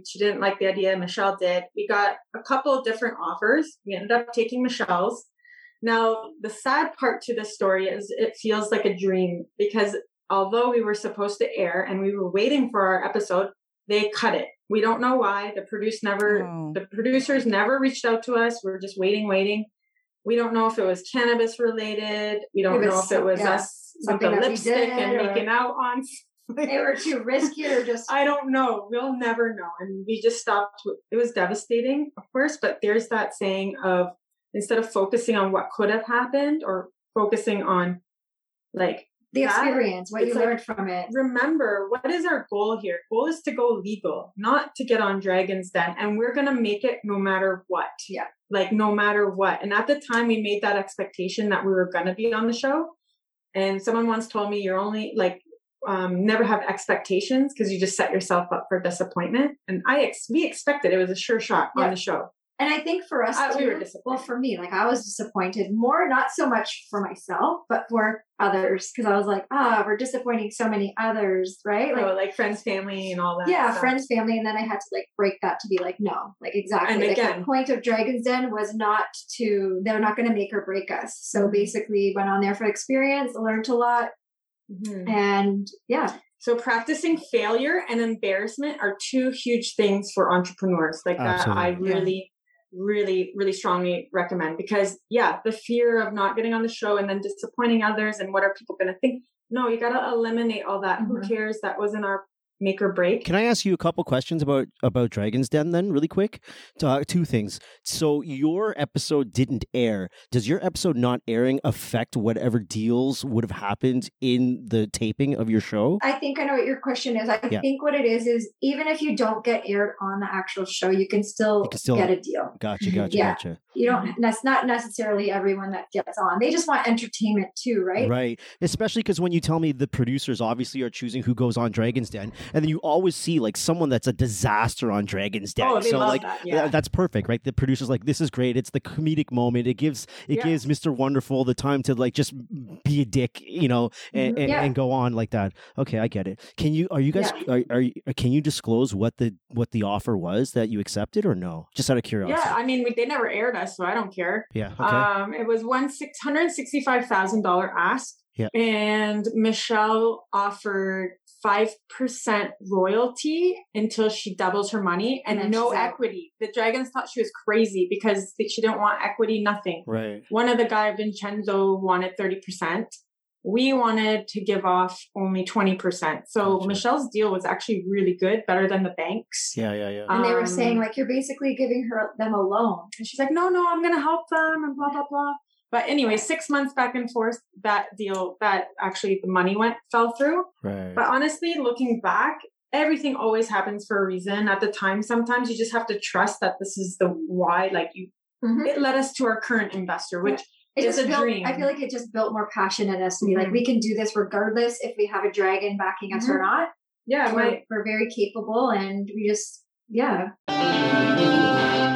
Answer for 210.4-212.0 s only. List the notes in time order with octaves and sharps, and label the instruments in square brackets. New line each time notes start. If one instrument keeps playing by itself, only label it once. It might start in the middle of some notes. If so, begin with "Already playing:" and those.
[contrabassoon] D3 [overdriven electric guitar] G4
[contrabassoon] F3 [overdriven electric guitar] C4
[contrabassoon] D3 [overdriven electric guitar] A3
[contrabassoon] C3
D3
C3
D3
[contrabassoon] F3 [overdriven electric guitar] C4
[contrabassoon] D3
A2
G2
C3
[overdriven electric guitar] A3
C4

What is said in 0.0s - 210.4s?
She didn't like the idea. Michelle did. We got a couple of different offers. We ended up taking Michelle's. Now, the sad part to this story is it feels like a dream because although we were supposed to air and we were waiting for our episode, they cut it. We don't know why. The produce never, Oh. the producers never reached out to us. We're just waiting, waiting. We don't know if it was cannabis related. We don't It know if it was yeah, us with the lipstick and or- making out on. They were too risky or just I don't know. We'll never know. And we just stopped. It was devastating, of course, but there's that saying of instead of focusing on what could have happened or focusing on like the that- experience, what you like- learned from it. remember what is our goal here? Goal is to go legal, not to get on Dragon's Den. And we're going to make it no matter what. Yeah. Like no matter what. And at the time we made that expectation that we were going to be on the show. And someone once told me you're only like, um, never have expectations because you just set yourself up for disappointment. And I, ex- we expected it was a sure shot Yeah. on the show. And I think for us, Uh, we too, were disappointed. well, for me, like I was disappointed more, not so much for myself, but for others, because I was like, ah, we're disappointing so many others, right? Like, Like, like friends, family, and all that. yeah, stuff. friends, family, and then I had to like break that to be like, no, like exactly. And like, again- the point of Dragon's Den was not to, they're not going to make or break us. So Mm-hmm. basically, went on there for experience, learned a lot, Mhm. and yeah, So practicing failure and embarrassment are two huge things for entrepreneurs. Like that I Absolutely. Yeah. really, really, really strongly recommend because yeah, the fear of not getting on the show and then disappointing others and what are people going to think? No, you got to eliminate all that. Mhm. Who cares? That wasn't our make or break. Can I ask you a couple questions about about Dragon's Den then, really quick? Uh, two things. So your episode didn't air. Does your episode not airing affect whatever deals would have happened in the taping of your show? I think I know what your question is. I Yeah. think what it is is even if you don't get aired on the actual show, you can still, You can still- get a deal. Gotcha, gotcha, Yeah. gotcha. You don't. That's not necessarily everyone that gets on. They just want entertainment too, right? Right. Especially because when you tell me the producers obviously are choosing who goes on Dragon's Den, and then you always see like someone that's a disaster on Dragon's Den. Oh, they so love like that, yeah. th- that's perfect, right? The producers like this is great. It's the comedic moment. It gives it Yeah. gives Mr. Wonderful the time to like just be a dick, you know, and, and, Yeah. and go on like that. Okay, I get it. Can you are you guys are, are you, can you disclose what the what the offer was that you accepted or no? Just out of curiosity. Yeah, I mean, we, they never aired us, so I don't care. Yeah. Okay. Um, it was one six hundred sixty-five thousand dollar ask. Yeah. And Michelle offered 5% royalty until she doubles her money and, And no she's out. equity. The dragons thought she was crazy because she didn't want equity, nothing. Right. One of the guy, Vincenzo, wanted 30%. We wanted to give off only 20%. So Gotcha. Michelle's deal was actually really good, better than the banks. Yeah, yeah, yeah. And they were Um, saying like you're basically giving her them a loan. And she's like, no, no, I'm going to help them and blah, blah, blah. But anyway, six months back and forth, that deal, that actually the money went, fell through. right. But honestly, looking back, everything always happens for a reason. At the time, sometimes you just have to trust that this is the why, like you, Mhm. it led us to our current investor, which It It's just a built, dream. I feel like it just built more passion in us to be like, Mhm. we can do this regardless if we have a dragon backing us or Mm-hmm. not. yeah, we're, my, we're very capable and we just, yeah.